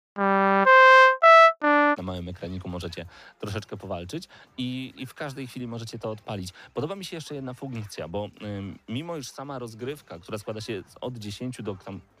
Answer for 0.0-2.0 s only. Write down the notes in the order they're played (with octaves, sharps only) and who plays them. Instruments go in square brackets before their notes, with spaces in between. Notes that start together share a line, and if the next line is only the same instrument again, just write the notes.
[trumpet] G3
C5
E5
D4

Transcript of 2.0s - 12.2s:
na małym ekraniku możecie troszeczkę powalczyć i, i w każdej chwili możecie to odpalić. Podoba mi się jeszcze jedna funkcja, bo ym, mimo już sama rozgrywka, która składa się od 10 do tam